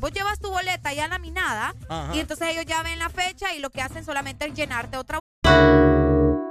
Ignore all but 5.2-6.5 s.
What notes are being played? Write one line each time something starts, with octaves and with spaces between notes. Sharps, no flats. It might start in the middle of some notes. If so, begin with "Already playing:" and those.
D2 C#3 D4 E4 F#4 A#4